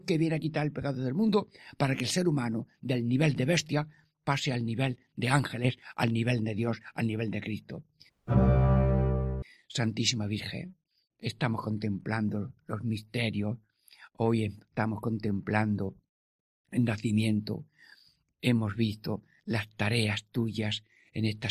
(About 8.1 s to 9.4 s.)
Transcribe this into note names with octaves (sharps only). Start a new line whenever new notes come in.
C2 G3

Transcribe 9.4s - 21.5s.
Santísima Virgen, estamos contemplando los misterios, hoy estamos contemplando el nacimiento, hemos visto las tareas tuyas en esta